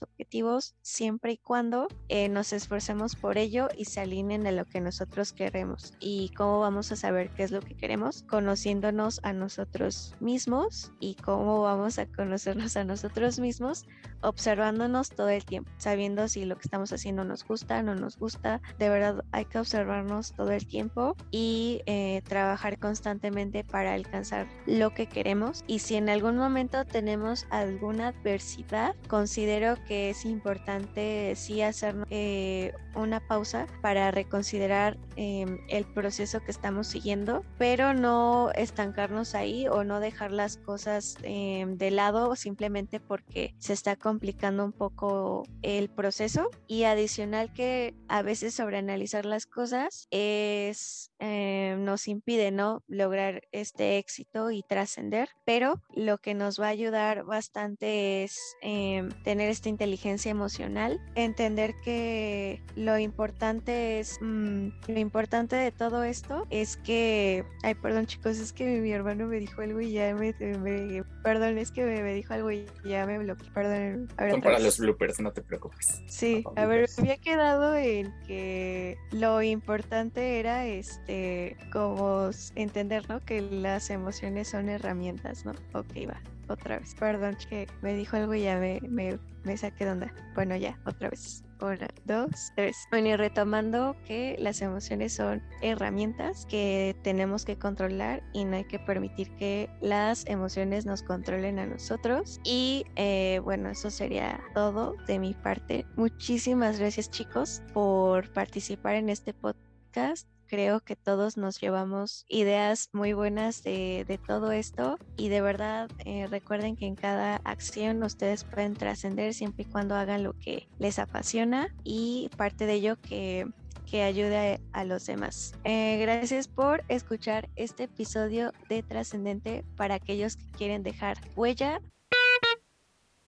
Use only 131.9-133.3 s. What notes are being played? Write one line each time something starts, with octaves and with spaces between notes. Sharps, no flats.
B4
A#4